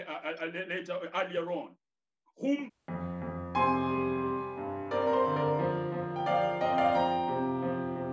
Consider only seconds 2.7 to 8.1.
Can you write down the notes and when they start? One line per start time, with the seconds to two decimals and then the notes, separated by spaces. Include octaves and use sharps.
2.88 F2
3.22 F2
3.55 C3 G#5 C6
3.89 G3
4.23 G3
4.57 G2
4.91 C4 A#4 D5
5.07 A#4
5.13 C5
5.26 D3
5.36 A#4 D5
5.59 F3
5.92 F3
6.16 G5
6.26 F3 D5 F5
6.61 C4 D#5 G5
6.78 D5 F5
6.94 F3 G5 A#5
7.28 C3
7.62 F3
7.96 C3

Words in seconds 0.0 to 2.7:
uh, later, earlier on. Whom